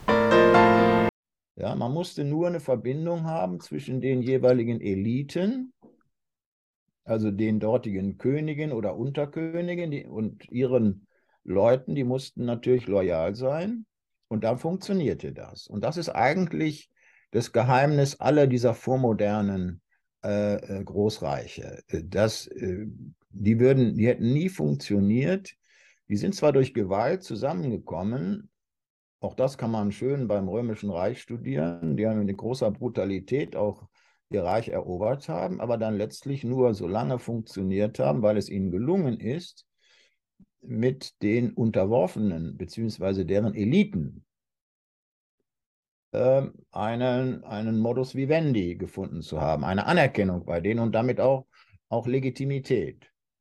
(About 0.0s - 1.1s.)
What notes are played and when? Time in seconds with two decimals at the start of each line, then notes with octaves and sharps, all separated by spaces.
0.08 A2 A#4 D5
0.31 F3 A#3 C5 D#5
0.54 A2 F5 A5
0.78 F3 A#3